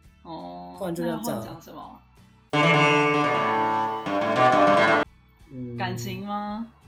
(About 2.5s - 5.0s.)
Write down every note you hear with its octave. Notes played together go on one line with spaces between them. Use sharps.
D3
E3
D3
D3
B2
A2
G2
A2
B2
G2
G2
A2
A2